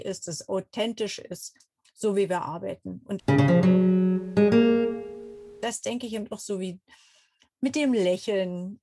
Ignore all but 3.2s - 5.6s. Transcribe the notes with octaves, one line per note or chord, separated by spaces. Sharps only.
C#3
C#3
F3
F#3
G#3
A#3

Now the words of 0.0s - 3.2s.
ist, dass es authentisch ist, so wie wir arbeiten. Und